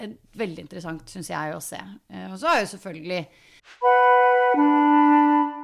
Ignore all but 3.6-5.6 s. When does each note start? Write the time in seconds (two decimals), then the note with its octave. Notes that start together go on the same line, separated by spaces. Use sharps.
3.83 B4 F#5 B5
4.56 D4 B5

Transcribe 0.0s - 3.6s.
veldig interessant, syns jeg, å se. Eh, og så er jo selvfølgelig